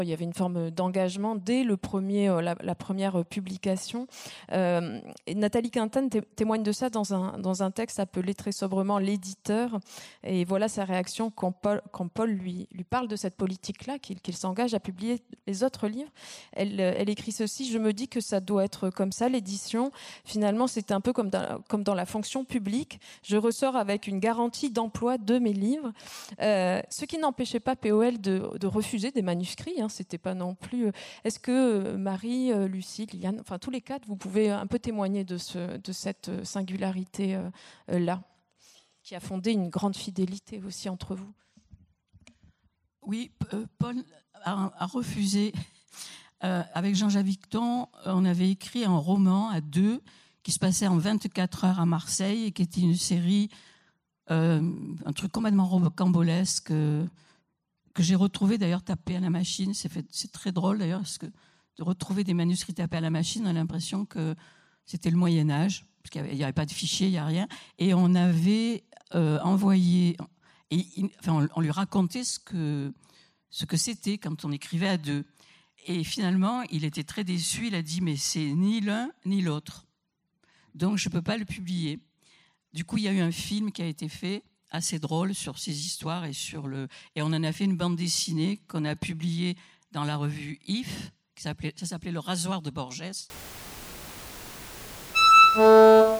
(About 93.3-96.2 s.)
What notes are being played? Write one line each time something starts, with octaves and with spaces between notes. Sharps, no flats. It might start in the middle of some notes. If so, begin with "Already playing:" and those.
E6
A3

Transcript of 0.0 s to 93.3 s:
Il y avait une forme d'engagement dès le premier la, première publication. Nathalie Quintan témoigne de ça dans un dans un texte appelé très sobrement l'éditeur. Et voilà sa réaction quand Paul, quand Paul lui, lui parle de cette politique-là, qu'il s'engage à publier les autres livres. Elle, elle écrit ceci, je me dis que ça doit être comme ça, l'édition. Finalement, c'est un peu comme dans, la fonction publique. Je ressors avec une garantie d'emploi de mes livres. Euh, ce qui n'empêchait pas POL de, de, refuser des manuscrits. Hein, C'était pas non plus. Euh, est-ce que euh, Marie, euh, Lucie, Liliane, enfin tous les quatre, vous pouvez un peu témoigner de cette singularité là qui a fondé une grande fidélité aussi entre vous? Oui, euh, Paul a, refusé. Euh, avec Jean-Jacques Victon, on avait écrit un roman à deux qui se passait en 24 heures à Marseille et qui était une série, euh, un truc complètement rocambolesque que j'ai retrouvé d'ailleurs tapé à la machine. C'est très drôle d'ailleurs parce que de retrouver des manuscrits tapés à la machine, on a l'impression que c'était le Moyen Âge parce qu'il n'y avait, pas de fichier, il n'y a rien, et on avait envoyé, et enfin, on, lui racontait ce que ce que c'était quand on écrivait à deux. Et finalement, il était très déçu. Il a dit mais c'est ni l'un ni l'autre, donc je peux pas le publier. Du coup, il y a eu un film qui a été fait assez drôle sur ces histoires et sur le et on en a fait une bande dessinée qu'on a publiée dans la revue If qui s'appelait ça s'appelait le rasoir de Borges